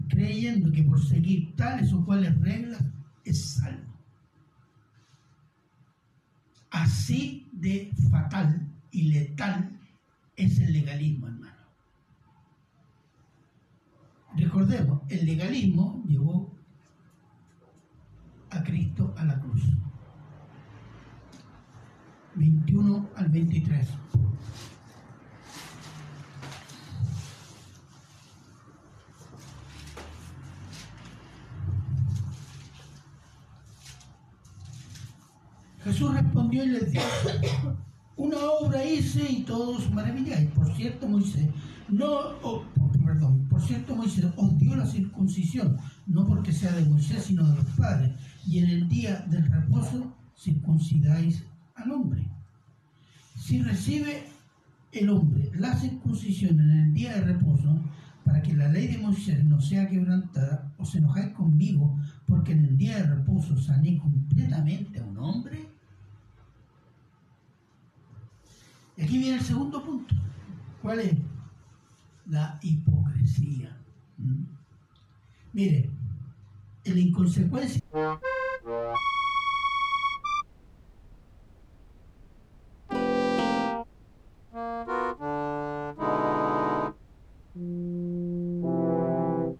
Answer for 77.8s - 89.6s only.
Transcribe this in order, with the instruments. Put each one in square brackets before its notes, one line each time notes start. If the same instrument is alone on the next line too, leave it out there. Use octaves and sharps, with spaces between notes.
[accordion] D#3
C5
A#2
C#6
D6
[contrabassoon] F1 [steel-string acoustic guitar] B3 B4 [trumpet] G4
[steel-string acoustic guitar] D3 E3 [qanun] A#3
[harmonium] A#3
B3 F4 F#4 A#4
D3 D4
B2 D3 G#3 D#4 E4
[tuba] F3
[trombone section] C3 E3